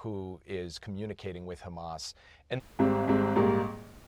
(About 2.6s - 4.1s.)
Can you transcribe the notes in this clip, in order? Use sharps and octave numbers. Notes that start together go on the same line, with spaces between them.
G#1 G#2 G3 C4
G#1 G#2 G3 C4
A#1 G#2 G3 A#3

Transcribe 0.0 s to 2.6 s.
who is communicating with Hamas. And